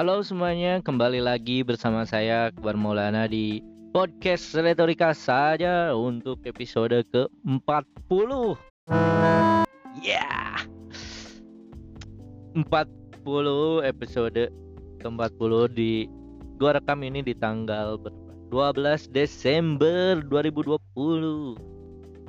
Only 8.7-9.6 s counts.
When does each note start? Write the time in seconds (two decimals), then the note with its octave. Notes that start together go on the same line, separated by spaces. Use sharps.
8.90 G#2 E3
9.11 G#3
9.21 E4
9.32 G#3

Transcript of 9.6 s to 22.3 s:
Ya. Yeah. 40 episode ke-40 di gua rekam ini di tanggal berapa? 12 Desember 2020.